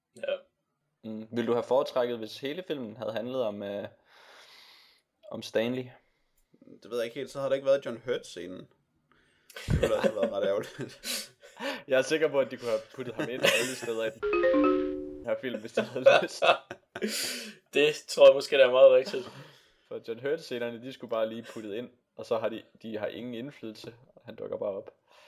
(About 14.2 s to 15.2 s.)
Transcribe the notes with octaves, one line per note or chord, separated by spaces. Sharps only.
G#4
F4
C5
D4
F#4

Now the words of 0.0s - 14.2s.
Ja. Mm. Vil du have foretrækket, hvis hele filmen havde handlet om, øh, om Stanley? Det ved jeg ikke helt, så har der ikke været John Hurt-scenen. Det ville også have været ret ærgerligt. Jeg er sikker på, at de kunne have puttet ham ind alle steder i den